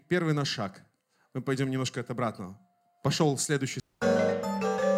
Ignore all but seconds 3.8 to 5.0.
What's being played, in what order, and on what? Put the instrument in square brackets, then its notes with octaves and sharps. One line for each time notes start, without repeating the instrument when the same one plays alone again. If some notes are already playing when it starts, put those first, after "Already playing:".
[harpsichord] G#2 D#3 F#3 [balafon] A#3 B4 C#5
[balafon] A#4 D#5
D5
[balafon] G3 [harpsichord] A5
[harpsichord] G3 [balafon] A4 B4
[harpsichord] G3 [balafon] C5 C#5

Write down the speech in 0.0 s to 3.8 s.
первый наш шаг. Мы пойдем немножко от обратного. Пошел следующий,